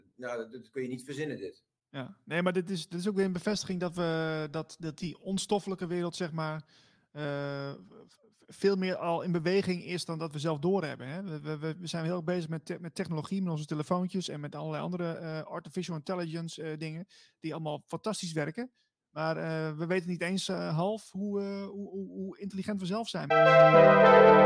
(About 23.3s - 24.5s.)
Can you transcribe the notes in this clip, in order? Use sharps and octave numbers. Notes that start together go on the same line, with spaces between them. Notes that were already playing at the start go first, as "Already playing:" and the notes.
Already playing: D#3 E5 G5
D#3 C5 E5
G3 B4 D#5
D#3 A4 C5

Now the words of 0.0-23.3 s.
nou, dat kun je niet verzinnen dit. Ja, nee, maar dit is, dit is ook weer een bevestiging dat we, dat, dat die onstoffelijke wereld, zeg maar, uh, veel meer al in beweging is dan dat we zelf doorhebben. Hè? We, we, we, zijn heel erg bezig met, met technologie, met onze telefoontjes en met allerlei andere uh, artificial intelligence uh, dingen, die allemaal fantastisch werken. Maar uh, we weten niet eens half hoe, hoe, hoe, hoe, intelligent we zelf zijn,